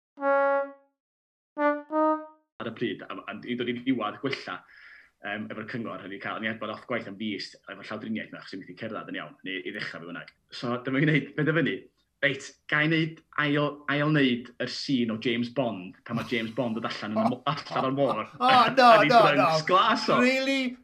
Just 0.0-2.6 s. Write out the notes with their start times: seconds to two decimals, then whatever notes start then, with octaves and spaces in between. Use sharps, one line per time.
0.20 C#4
1.58 D4
1.92 D#4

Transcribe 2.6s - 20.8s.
ar y pryd, a, a i ddod i ddiwad gwella um, efo'r cyngor hynny cael, ni adbodd off gwaith am fus efo'r llawdriniaeth yna, chos i'n methu cerdded yn iawn, neu i ddechrau fe bynnag. So, dyma fi'n gwneud, fyny? reit, ga i wneud, ail, ail wneud y sîn o James Bond, pan mae James Bond yn allan yn allan o'r môr. Oh, no, no, no. Glas o. Really,